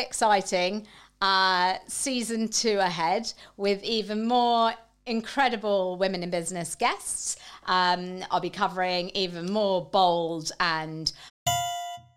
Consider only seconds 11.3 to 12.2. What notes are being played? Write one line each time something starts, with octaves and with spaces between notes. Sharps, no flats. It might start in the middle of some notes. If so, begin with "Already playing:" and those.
F5 B5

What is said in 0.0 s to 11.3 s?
exciting uh, season two ahead with even more incredible women in business guests. Um, I'll be covering even more bold and